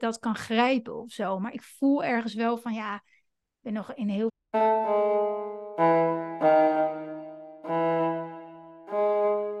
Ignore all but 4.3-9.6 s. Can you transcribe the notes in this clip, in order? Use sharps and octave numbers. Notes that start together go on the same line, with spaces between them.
A3
G#3
E3
D#3
E3
G#3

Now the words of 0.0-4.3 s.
dat kan grijpen of zo. Maar ik voel ergens wel van, ja, ik ben nog in heel